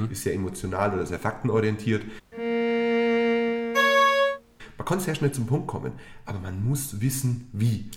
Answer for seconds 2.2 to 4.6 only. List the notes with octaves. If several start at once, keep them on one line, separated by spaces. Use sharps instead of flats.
A#3
C#5